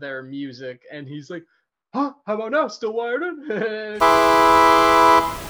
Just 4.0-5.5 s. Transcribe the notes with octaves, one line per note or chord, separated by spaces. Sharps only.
E4 G#4 B4 E5 C6 D6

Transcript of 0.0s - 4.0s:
their music. And he's like huh how about now still wired in and